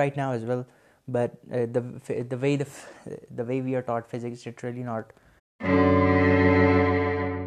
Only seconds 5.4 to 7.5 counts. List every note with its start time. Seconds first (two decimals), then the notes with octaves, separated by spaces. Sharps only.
5.60 F#2 D3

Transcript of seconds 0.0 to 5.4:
right now as well, but uh, the way we are taught physics, it really not